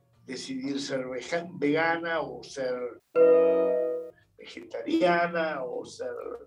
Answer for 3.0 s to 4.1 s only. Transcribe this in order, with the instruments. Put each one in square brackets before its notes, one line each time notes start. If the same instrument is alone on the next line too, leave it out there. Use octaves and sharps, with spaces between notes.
[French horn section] F#2 E4 D#5 [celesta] B4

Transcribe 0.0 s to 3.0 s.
decidir ser vegana o ser